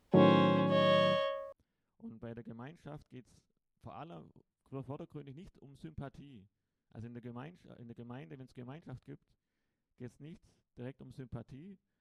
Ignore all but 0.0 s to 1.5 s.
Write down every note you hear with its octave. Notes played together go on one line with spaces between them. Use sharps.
A2 D#3 F#3 C#4 C5
C#5 D#5